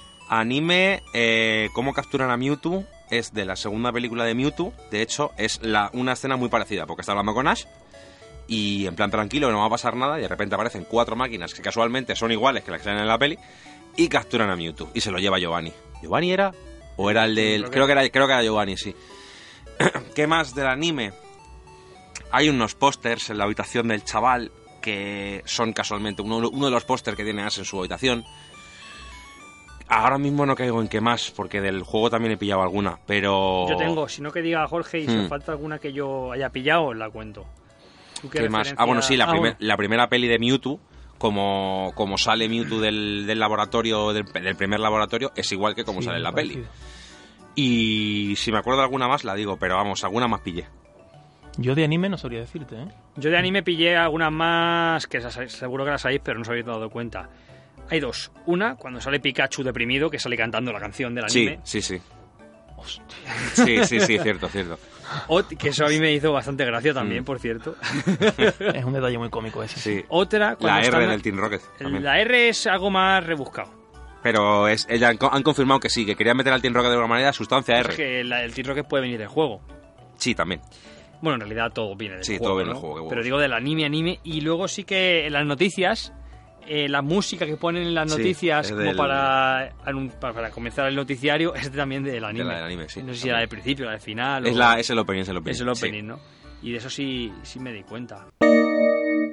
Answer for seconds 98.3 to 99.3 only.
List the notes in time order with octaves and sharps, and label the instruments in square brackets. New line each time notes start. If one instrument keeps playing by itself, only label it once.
[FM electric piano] A#3 D#4 D5 D#5 A#6 C#7